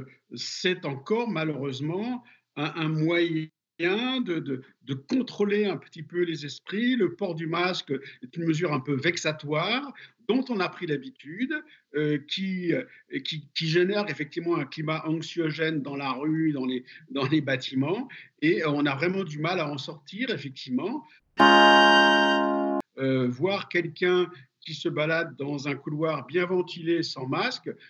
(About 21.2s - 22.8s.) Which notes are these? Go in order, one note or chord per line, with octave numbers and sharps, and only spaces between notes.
G#3 C#4 F4 A#5 G6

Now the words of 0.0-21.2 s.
c'est encore malheureusement un moyen de, de, contrôler un petit peu les esprits. Le port du masque est une mesure un peu vexatoire dont on a pris l'habitude, euh, qui, euh, qui, qui, génère effectivement un climat anxiogène dans la rue, dans les, dans les bâtiments, et on a vraiment du mal à en sortir, effectivement.